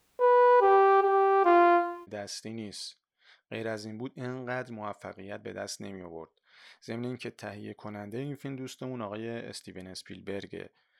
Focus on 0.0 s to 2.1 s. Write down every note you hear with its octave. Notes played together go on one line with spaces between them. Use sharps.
B4
G4
G4
F4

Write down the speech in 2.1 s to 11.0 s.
دستی نیست. غیر از این بود انقدر موفقیت به دست نمی آورد. ضمن اینکه تهیه کننده این فیلم دوستمون آقای استیون اسپیلبرگه